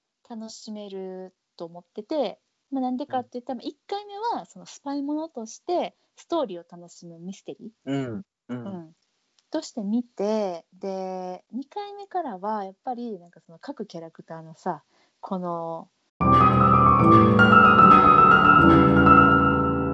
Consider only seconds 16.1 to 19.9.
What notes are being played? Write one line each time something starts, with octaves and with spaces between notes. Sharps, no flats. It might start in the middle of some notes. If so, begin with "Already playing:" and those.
E2 B2 G3 C4 D6
D#6
E6
D6
C#6
A2 E3 G3 B3 D6
F6
E6
D#6
D3 F#3 B3 E6
D#6
D#6
E6
F6
E6
E2 C#3 E3 G3 B3
F6
E6
F6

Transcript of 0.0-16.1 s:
楽しめると思ってて、まあ、なんでかって言ったら、1回目はそのスパイものとしてストーリーを楽しむミステリー、うん。ううん。ん、として見てで2回目からはやっぱりなんかその各キャラクターのさ この